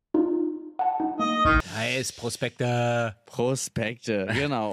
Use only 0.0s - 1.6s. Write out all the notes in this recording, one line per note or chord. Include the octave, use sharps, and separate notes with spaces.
D#4 F4
F#5 A5
D#4
A#3 D#5
A1 D#3